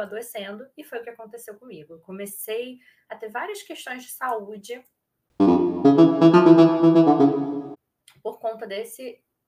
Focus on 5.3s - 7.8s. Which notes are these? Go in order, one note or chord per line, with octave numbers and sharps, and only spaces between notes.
G2
F2
C#3
E3
E3
F3
E3
E3
E3
E3
D3
C#3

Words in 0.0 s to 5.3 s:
adoecendo, e foi o que aconteceu comigo. Eu comecei a ter várias questões de saúde